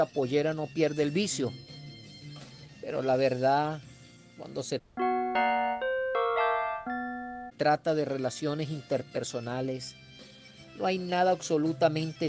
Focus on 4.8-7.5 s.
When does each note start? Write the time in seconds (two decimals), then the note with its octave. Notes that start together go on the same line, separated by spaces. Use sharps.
4.97 B3 F#4 F#5
5.35 A#3 D5 F#5 A#5 F#6 C7
5.82 C5
6.15 A#4 F5 C#6 D6 E6
6.36 E5 F5 A5 D6 G6
6.87 B3 A6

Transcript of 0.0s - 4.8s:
pollera no pierde el vicio. Pero la verdad, cuando se